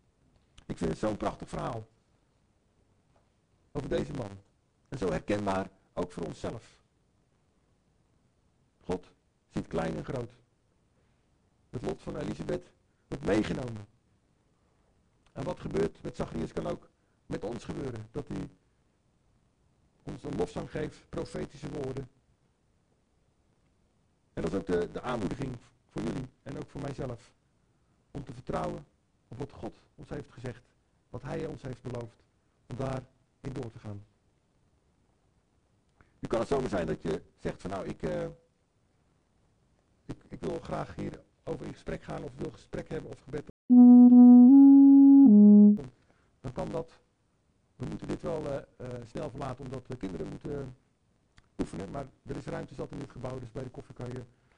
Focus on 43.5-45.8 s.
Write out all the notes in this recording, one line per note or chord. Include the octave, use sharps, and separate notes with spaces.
B3
B3
C#4
G#3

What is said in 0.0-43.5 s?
Ik vind het zo'n prachtig verhaal over deze man. En zo herkenbaar ook voor onszelf. God ziet klein en groot. Het lot van Elisabeth wordt meegenomen. En wat gebeurt met Zacharias kan ook met ons gebeuren. Dat hij ons een lofzang geeft, profetische woorden. En dat is ook de, de aanmoediging voor jullie en ook voor mijzelf. Om te vertrouwen op wat God ons heeft gezegd. Wat Hij ons heeft beloofd. Om daarin door te gaan. Nu kan het zomaar zijn dat je zegt van nou ik, uh, ik, ik, wil graag hier over in gesprek gaan of wil gesprek hebben of gebed